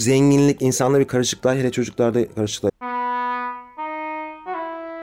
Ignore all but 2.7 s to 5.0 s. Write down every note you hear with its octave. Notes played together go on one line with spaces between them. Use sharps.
B3
D#4
F#4
E4